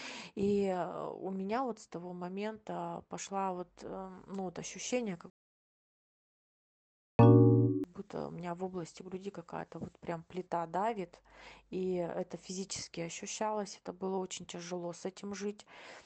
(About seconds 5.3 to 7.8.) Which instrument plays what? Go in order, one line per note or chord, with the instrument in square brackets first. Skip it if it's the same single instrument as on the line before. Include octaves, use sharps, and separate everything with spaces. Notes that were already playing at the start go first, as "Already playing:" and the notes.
[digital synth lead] A#2 [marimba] C#4 D4 F#4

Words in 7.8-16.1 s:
будто у меня в области груди какая-то вот прям плита давит, и это физически ощущалось, это было очень тяжело с этим жить.